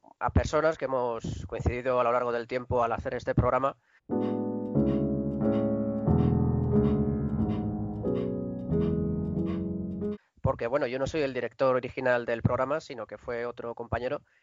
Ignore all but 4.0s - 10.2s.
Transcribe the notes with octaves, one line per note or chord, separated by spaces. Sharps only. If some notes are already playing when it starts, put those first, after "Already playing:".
A2 G#3 B3 D4 F#4
D2 C#3 G#3 C#4 E4
A2 G#3 C#4
E1 E2 D3 A3
D2 C#3 G#3
A1 G#2 G#3
B2 F#3 C#4 G#4 B4
F#1 E2 C#3 E3 G#3
F#2 E3 G#3
G#3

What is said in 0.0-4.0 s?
a personas que hemos coincidido a lo largo del tiempo al hacer este programa,